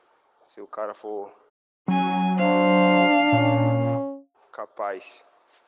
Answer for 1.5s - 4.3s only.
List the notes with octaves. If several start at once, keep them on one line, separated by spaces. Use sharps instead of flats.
F#3 C#4 G#5
D4 C5 F5
A#2 C#4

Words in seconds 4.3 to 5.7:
capaz